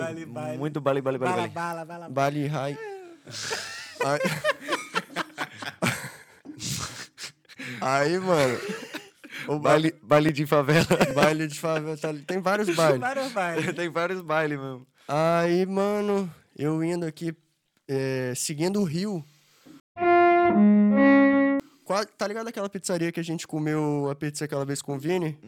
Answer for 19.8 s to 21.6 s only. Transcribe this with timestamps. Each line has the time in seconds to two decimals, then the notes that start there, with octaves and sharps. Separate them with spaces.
20.00 F4
20.54 G#3
20.93 C#4